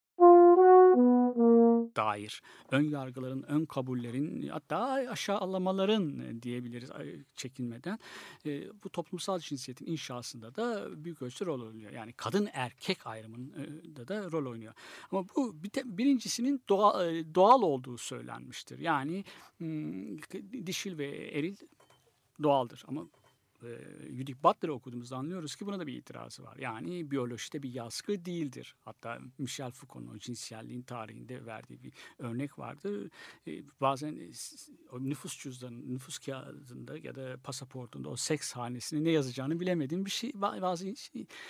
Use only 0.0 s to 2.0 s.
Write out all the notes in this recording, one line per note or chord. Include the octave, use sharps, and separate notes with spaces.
F4
F#4
B3
A#3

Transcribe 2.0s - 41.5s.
dair ön yargıların, ön kabullerin hatta aşağılamaların e, diyebiliriz çekinmeden e, bu toplumsal cinsiyetin inşasında da büyük ölçüde rol oynuyor. Yani kadın erkek ayrımında da rol oynuyor. Ama bu birincisinin doğal, e, olduğu söylenmiştir. Yani dişil ve eril doğaldır ama e, Judith Butler'ı okuduğumuzda anlıyoruz ki buna da bir itirazı var. Yani biyolojide bir yaskı değildir. Hatta Michel Foucault'un o cinsiyelliğin tarihinde verdiği bir örnek vardı. E, bazen e, nüfus cüzdanı, nüfus kağıdında ya da pasaportunda o seks hanesini ne yazacağını bilemediğim bir şey. ba- Bazı şey,